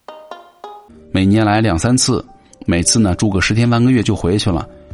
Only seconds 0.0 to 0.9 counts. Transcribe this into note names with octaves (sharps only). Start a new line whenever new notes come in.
D#4
F4
G#4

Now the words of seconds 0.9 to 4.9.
每年来两三次，每次呢住个十天半个月就回去了。